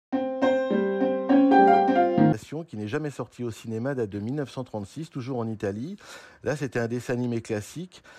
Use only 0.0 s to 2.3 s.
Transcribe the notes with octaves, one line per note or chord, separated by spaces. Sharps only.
C4
C4 C5
G3
C4
C4 C#4 C#5
G4 G5
G3
F5
G4 G5
C4
F4 F5
D#3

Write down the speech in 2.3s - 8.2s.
qui n'est jamais sortie au cinéma, date de 1936, toujours en Italie. Là, c'était un dessin animé classique.